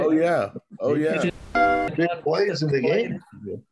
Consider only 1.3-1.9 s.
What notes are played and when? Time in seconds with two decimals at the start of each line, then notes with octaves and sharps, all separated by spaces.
1.55 B3 D#4 G4 B4 F5